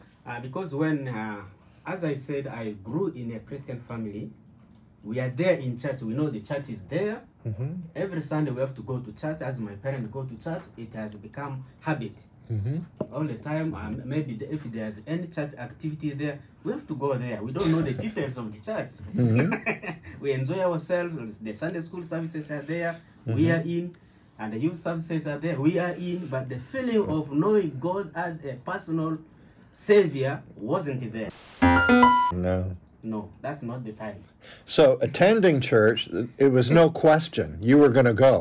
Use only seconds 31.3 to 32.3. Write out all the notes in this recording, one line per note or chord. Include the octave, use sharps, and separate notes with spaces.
F2
F6
B3
B5